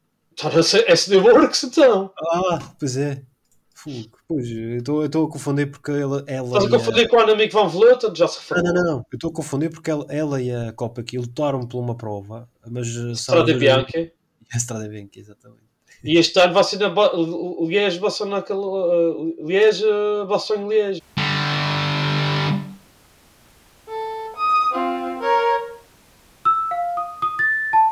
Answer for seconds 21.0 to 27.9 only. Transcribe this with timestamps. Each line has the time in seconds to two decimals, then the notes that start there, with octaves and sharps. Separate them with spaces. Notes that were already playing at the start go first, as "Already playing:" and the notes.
21.17 D3 G3
23.89 A4
24.37 D#6
24.72 C4 F4
25.19 A#4 C#5
26.45 E6
26.71 F5
26.97 D#6
27.22 D#6
27.39 A6
27.73 A5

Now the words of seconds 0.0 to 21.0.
Está na SD Works então. Ah, pois é. Fogo. Pois, eu estou a confundir porque ela, ela Estás a e a- confundir com a Annemiek van Vleuten? Já se referiu. não, não, não. Eu estou a confundir porque ela, ela e a Kopeck lutaram por uma prova, mas são Strade Bianchi. E a Strade Bianchi, exatamente. E este ano vai ser na Liège. Uh, Liège, uh, Bastogne, Liège.